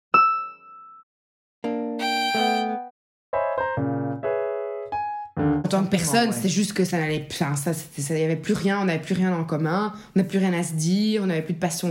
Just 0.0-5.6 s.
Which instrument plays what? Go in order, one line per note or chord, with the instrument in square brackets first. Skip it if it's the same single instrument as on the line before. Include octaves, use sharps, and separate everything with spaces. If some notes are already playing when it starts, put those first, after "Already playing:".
[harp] E6
[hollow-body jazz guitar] A#3 D4
[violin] G5
[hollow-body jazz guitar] A3 [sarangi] B3
[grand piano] C5 C#5 D#5 E5 G#5 B5
C5 A#5
A#2 C#3
G#4 B4 C#5 E5
G#5
D#2 D3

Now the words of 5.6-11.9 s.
en tant que personne, ouais. c'était juste que ça n'allait enfin, ça ça y avait plus rien, on n'avait plus rien en commun, on n'avait plus rien à se dire, on n'avait plus de passion